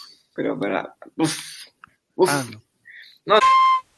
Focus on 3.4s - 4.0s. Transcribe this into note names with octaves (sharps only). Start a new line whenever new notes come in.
C6